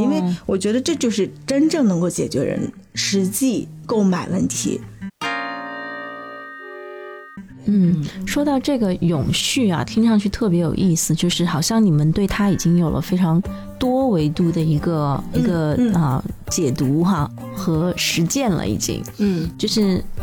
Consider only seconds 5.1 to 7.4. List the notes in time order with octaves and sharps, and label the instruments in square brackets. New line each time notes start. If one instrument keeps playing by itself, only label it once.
[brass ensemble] A#1 D5 [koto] C#4 F4 A#4 [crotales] D#6 G6 A#6
[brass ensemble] F#4 G#4 D5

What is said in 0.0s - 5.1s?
因为我觉得这就是真正能够解决人实际购买问题。